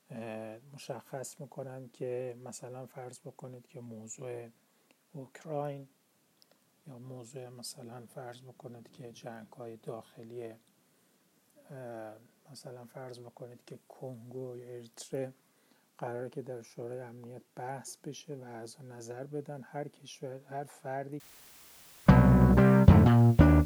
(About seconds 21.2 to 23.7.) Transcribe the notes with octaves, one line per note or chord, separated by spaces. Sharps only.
C2 B2 F#3
C3 G3
F2 G#2 D3 A3
A#2
D#2 D4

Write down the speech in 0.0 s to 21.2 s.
مشخص می‌کنن که مثلا فرض بکنید که موضوع اوکراین یا موضوع مثلا فرض بکنید که جنگ های داخلی مثلا فرض بکنید که کنگو یا اریتره قراره که در شورای امنیت بحث بشه و از نظر بدن هر کشور هر فردی